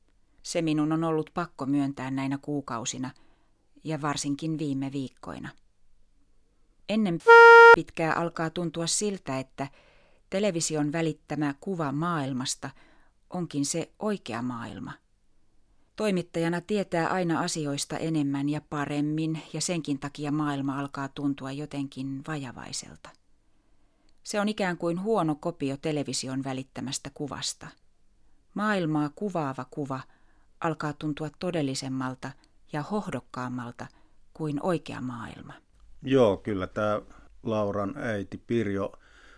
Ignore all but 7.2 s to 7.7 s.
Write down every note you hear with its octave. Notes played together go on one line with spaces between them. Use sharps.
A#4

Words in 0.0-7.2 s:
Se minun on ollut pakko myöntää näinä kuukausina ja varsinkin viime viikkoina. Ennen